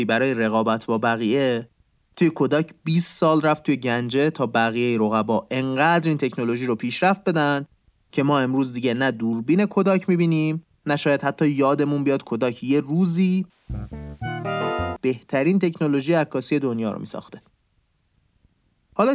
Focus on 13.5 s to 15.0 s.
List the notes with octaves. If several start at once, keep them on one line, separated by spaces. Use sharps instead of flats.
B1 G#2
D2 A3
A#2 D#3 F4 F#5
G3 D#5 F5
B3 F4 A4
F2 C4